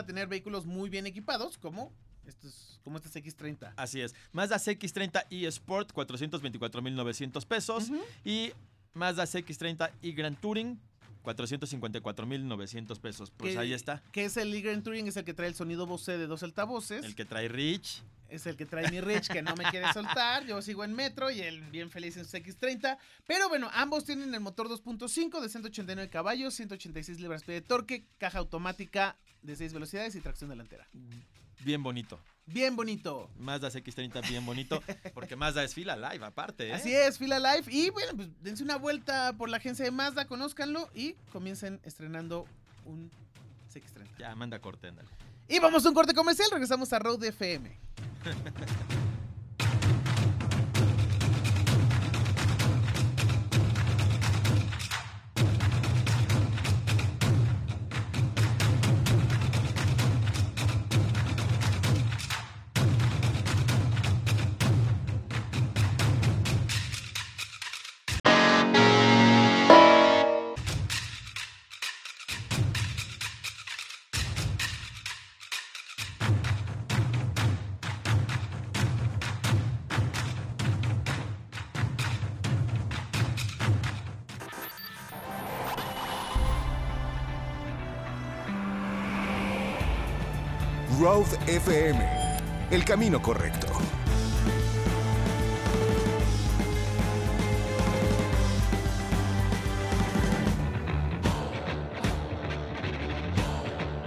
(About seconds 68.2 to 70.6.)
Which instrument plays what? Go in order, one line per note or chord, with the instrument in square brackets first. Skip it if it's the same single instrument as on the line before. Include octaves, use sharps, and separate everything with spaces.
[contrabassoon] F#1 [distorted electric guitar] D3 G#3 [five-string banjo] D#4
[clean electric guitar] A#2 G#4 [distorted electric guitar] C#4 A#4
[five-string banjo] A#3 E4 [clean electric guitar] D5 D#5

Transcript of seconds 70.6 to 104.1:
Road FM. El camino correcto.